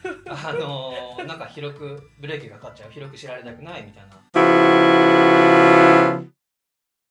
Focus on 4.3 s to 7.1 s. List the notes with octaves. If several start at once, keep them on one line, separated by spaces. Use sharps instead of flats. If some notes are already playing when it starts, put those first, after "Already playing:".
C#3 F3 B3 E4 F#4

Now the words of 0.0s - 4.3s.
あのーなんか広くブレーキがかかっちゃう広く知られたくないみたいな